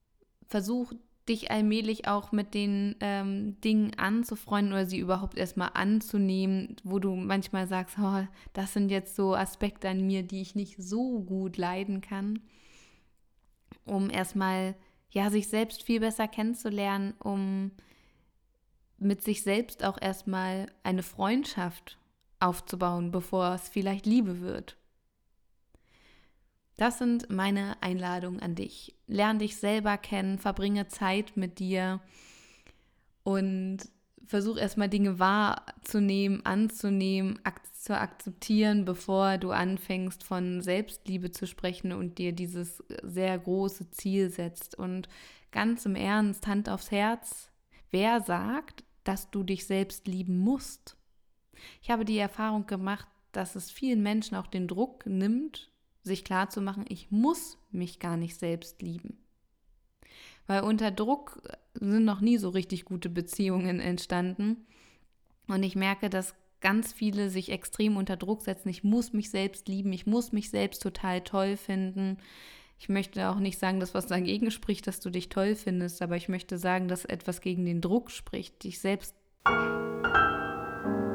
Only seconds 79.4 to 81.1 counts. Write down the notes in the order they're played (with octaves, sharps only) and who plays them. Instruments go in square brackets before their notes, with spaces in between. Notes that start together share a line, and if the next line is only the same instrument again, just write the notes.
[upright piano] E3 A#3 E4 G#4 [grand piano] C#6 F6
[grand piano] F6
E6 G6
[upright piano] G#2 G3 A#3 C#4